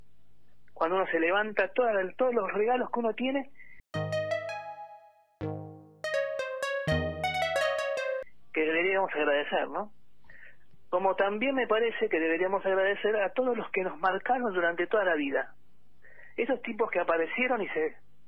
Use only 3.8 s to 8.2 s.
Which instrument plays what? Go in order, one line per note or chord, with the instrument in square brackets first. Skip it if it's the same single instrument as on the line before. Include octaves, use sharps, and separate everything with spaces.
[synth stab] G#2 D#3 D#5
D#5
E5
G#5
G#2 D#3
D#5
C#5
C5
C#5
E2 D#3 D#5
F#5
F#5
E5
C#5
D#5
C#5
C5